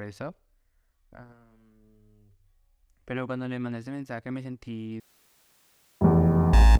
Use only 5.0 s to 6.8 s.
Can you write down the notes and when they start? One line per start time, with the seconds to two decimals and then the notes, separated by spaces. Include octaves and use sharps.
6.01 F1 E2
6.53 A1